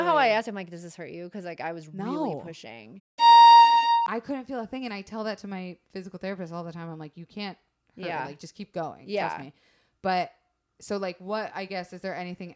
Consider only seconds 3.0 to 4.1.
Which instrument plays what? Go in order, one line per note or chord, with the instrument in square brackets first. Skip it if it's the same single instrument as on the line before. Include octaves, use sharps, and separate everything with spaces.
[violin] A#5